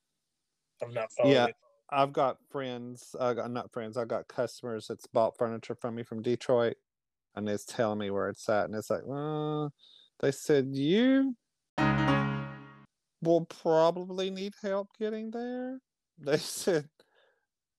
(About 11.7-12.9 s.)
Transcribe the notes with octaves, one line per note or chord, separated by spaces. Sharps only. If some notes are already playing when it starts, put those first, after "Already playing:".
C#2 C#3 G#3 D#4
D#4
C#3 G#3 C#4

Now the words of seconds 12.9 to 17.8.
will probably need help getting there. They said